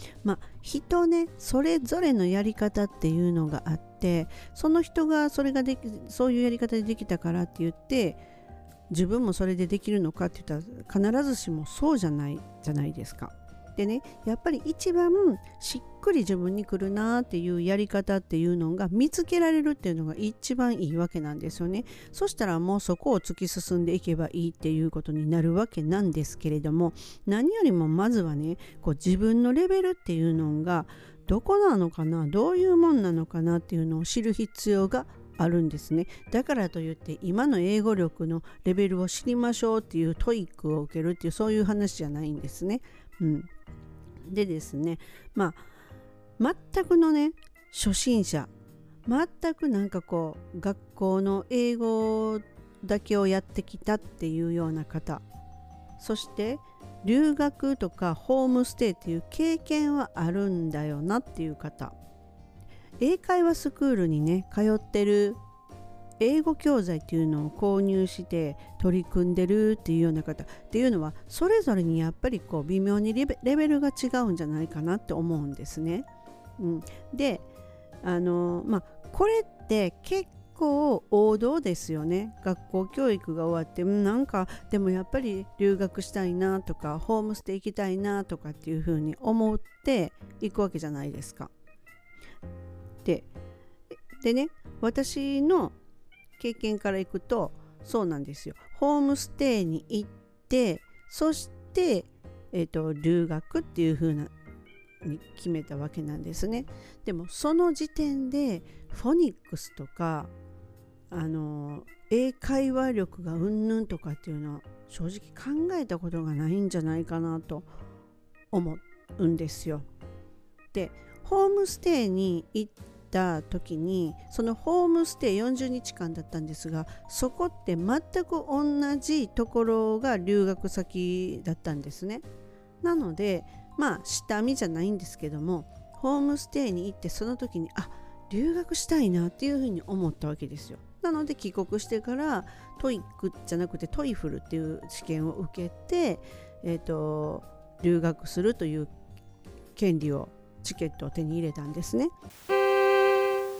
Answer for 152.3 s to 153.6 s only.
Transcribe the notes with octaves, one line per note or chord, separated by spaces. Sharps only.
G4 C5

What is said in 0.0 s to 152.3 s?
まあ人ねそれぞれのやり方っていうのがあってその人がそれができそういうやり方でできたからって言って自分もそれでできるのかって言ったら必ずしもそうじゃないじゃないですか。でねやっぱり一番しっくり自分に来るなっていうやり方っていうのが見つけられるっていうのが一番いいわけなんですよね。そしたらもうそこを突き進んでいけばいいっていうことになるわけなんですけれども何よりもまずはねこう自分のレベルっていうのがどこなのかなどういうもんなのかなっていうのを知る必要が あるんですねだからといって今の英語力のレベルを知りましょうっていう TOEIC を受けるっていうそういう話じゃないんですね。うん、でですねまあ全くのね初心者全くなんかこう学校の英語だけをやってきたっていうような方そして留学とかホームステイっていう経験はあるんだよなっていう方英会話スクールにね通ってる英語教材っていうのを購入して取り組んでるっていうような方っていうのはそれぞれにやっぱりこう微妙にレベルが違うんじゃないかなって思うんですね。うん、であのまあこれって結構王道ですよね学校教育が終わってなんかでもやっぱり留学したいなとかホームステイ行きたいなとかっていうふうに思って行くわけじゃないですか。ででね私の経験からいくとそうなんですよホームステイに行ってそして、えーと、留学っていう風なに決めたわけなんですねでもその時点でフォニックスとかあの英会話力がうんぬんとかっていうのは正直考えたことがないんじゃないかなと思うんですよ。でホームステイに行っ た時にそのホームステイ40日間だったんですがそこって全く同じところが留学先だったんですね。なのでまあ下見じゃないんですけどもホームステイに行ってその時にあ留学したいなっていうふうに思ったわけですよ。なので帰国してから TOEIC じゃなくて TOEFL っていう試験を受けて、えーと、留学するという権利をチケットを手に入れたんですね。